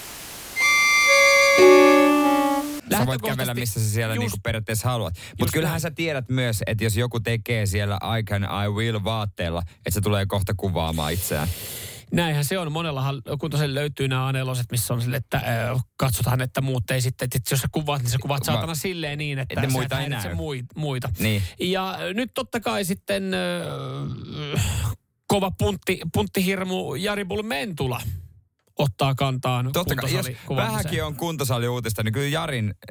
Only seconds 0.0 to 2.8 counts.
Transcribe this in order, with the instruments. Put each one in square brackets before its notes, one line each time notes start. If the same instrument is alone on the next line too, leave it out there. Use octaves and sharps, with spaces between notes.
[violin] D6 C7
[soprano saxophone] C#5
[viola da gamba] D4 [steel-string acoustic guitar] F#4 G#5
[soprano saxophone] C#4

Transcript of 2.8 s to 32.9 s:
voit kävellä missä sä siellä just- niin kuin periaatteessa haluat. Mutta kyllähän näin. sä tiedät myös, että jos joku tekee siellä I can, I will vaatteella, että se tulee kohta kuvaamaan itseään. Näinhän se on. Monellahan, kun tosiaan löytyy nämä aneloset, missä on sille, että ö, katsotaan, että muut ei sitten, että jos sä kuvaat, niin sä kuvaat saatana silleen niin, että sä muita et ei näy. muita. Niin. Ja nyt totta kai sitten ö, kova puntti, punttihirmu Jari Bull Mentula ottaa kantaan Totta kai, jos vähänkin on kuntosali uutista, niin kyllä Jarin